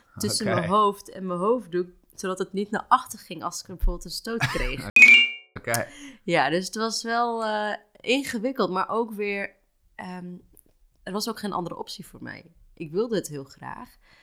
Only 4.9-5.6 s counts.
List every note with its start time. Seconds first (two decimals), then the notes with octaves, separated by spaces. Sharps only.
4.96 D#7
5.02 C#7
5.08 D7
5.14 F7